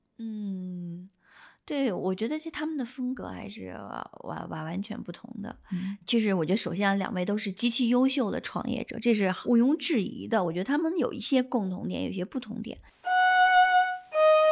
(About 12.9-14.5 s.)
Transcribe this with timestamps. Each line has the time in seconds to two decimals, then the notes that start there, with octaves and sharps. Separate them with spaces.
13.08 F#5
14.14 D#5